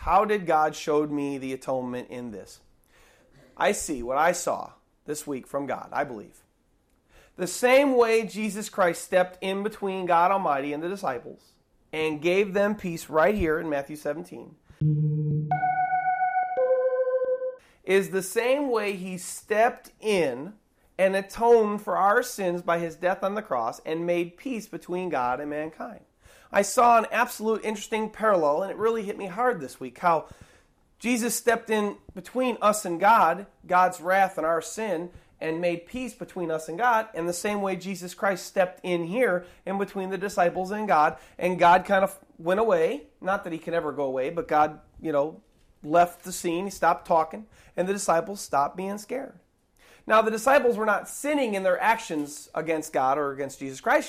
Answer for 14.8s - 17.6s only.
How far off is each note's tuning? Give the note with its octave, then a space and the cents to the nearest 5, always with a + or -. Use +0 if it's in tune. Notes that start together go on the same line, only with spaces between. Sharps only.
D#3 -45
F#5 +0
C5 -30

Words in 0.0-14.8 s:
How did God show me the atonement in this? I see what I saw this week from God, I believe. The same way Jesus Christ stepped in between God Almighty and the disciples and gave them peace right here in Matthew 17